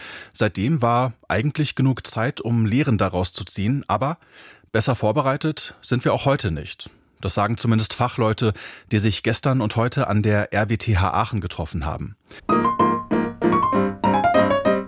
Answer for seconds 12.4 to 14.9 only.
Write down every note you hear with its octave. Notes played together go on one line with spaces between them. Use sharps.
G#2 F3 A#3 D#6
C6
G#2 F3 A#3 C6
G#2 F3 A#3
G#2 F3 A#3
C#6
C6
G2 G3 C4
G2 G3 C4 A#5
G#5
F5
G2 G3 C4 D#5
C#5
G3 C4 D#5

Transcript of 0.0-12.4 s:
Seitdem war eigentlich genug Zeit, um Lehren daraus zu ziehen, aber besser vorbereitet sind wir auch heute nicht. Das sagen zumindest Fachleute, die sich gestern und heute an der RWTH Aachen getroffen haben.